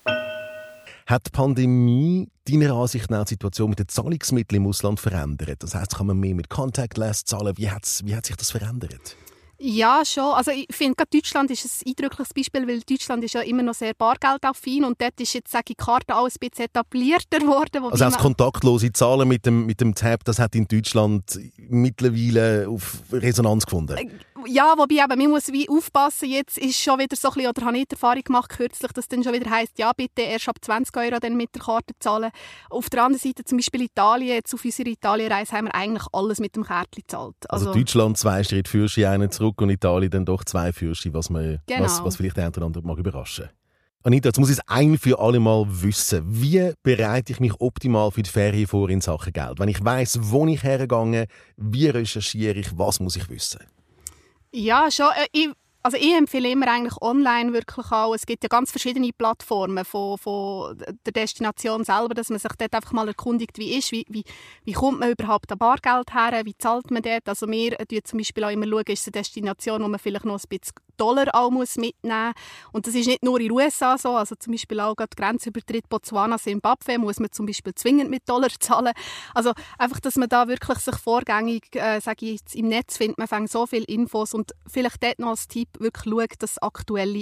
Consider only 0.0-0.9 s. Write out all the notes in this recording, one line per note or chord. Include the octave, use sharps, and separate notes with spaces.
D#5 F#6 E7 G7